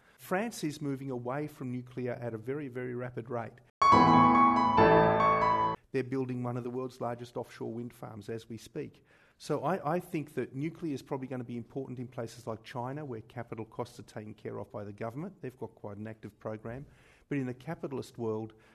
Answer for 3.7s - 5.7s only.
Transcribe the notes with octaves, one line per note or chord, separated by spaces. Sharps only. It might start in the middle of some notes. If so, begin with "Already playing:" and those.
C#6
A2 E3 B3 B5
B5
C#6
C#6
B5
A1 A2 A3 A5
C#6
B5